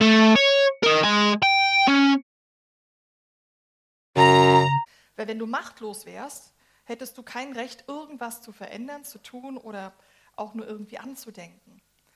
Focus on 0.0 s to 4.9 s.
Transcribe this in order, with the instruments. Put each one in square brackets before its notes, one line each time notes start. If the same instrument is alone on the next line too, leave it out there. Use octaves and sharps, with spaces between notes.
[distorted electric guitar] A3
C#5
D#4 A#4
G#3 G#5
G5
C#4
[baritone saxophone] F#2 [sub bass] C#3 [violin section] A#5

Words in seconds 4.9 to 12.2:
Weil wenn du machtlos wärst, hättest du kein Recht, irgendwas zu verändern, zu tun oder auch nur irgendwie anzudenken.